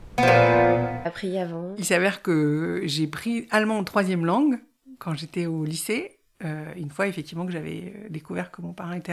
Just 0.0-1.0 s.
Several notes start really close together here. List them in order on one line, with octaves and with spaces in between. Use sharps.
B3 F3 A#2